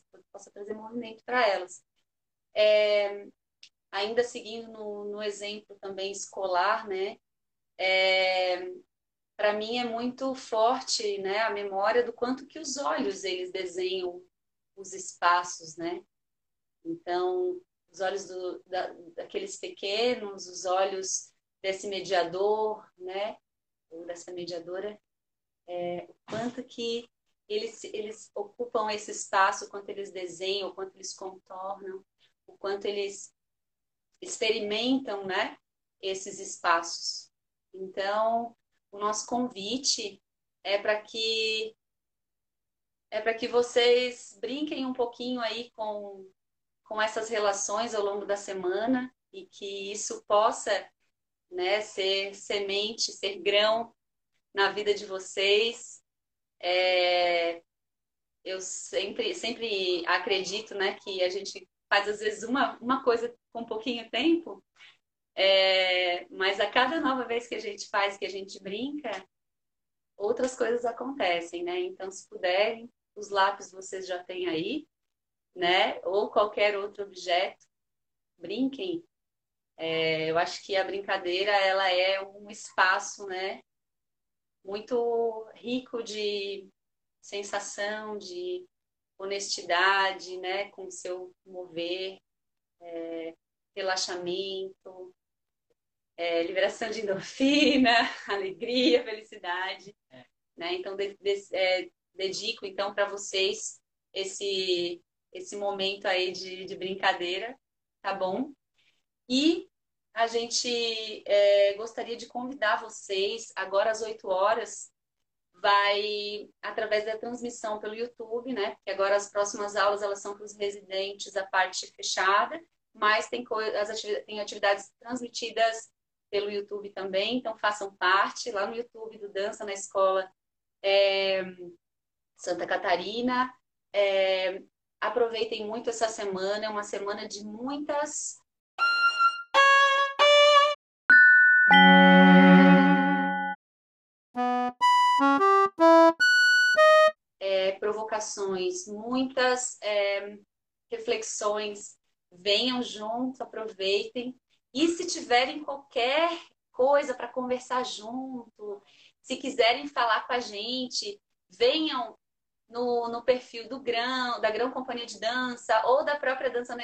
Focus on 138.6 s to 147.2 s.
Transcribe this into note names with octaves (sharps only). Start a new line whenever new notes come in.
F6
C#5
D5
F#6 A6
F#3 C#4 G#5 B6 G7
B3
B5
C#4
G4
E4
F#6
D#5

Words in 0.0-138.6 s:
Possa trazer movimento para elas. É... Ainda seguindo no, no exemplo também escolar, né? É, para mim é muito forte, né, a memória do quanto que os olhos eles desenham os espaços, né? Então, os olhos do, da, daqueles pequenos, os olhos desse mediador, né, ou dessa mediadora, é, o quanto que eles, eles ocupam esse espaço, o quanto eles desenham, o quanto eles contornam, o quanto eles experimentam, né, esses espaços. Então, o nosso convite é para que é para que vocês brinquem um pouquinho aí com, com essas relações ao longo da semana e que isso possa né, ser semente, ser grão na vida de vocês. É, eu sempre, sempre acredito né, que a gente faz às vezes uma, uma coisa com pouquinho tempo é, mas a cada nova vez que a gente faz, que a gente brinca, outras coisas acontecem, né? Então, se puderem, os lápis vocês já têm aí, né? Ou qualquer outro objeto, brinquem. É, eu acho que a brincadeira ela é um espaço, né? Muito rico de sensação, de honestidade, né? Com o seu mover, é, relaxamento, é, liberação de endorfina, alegria, felicidade. É. Né? Então, de, de, é, dedico então para vocês esse, esse momento aí de, de brincadeira, tá bom? E a gente é, gostaria de convidar vocês, agora às 8 horas, vai através da transmissão pelo YouTube, né? Porque agora as próximas aulas elas são para os residentes, a parte fechada, mas tem, as atividades, tem atividades transmitidas pelo YouTube também, então façam parte lá no YouTube do Dança na Escola é, Santa Catarina. É, aproveitem muito essa semana, é uma semana de muitas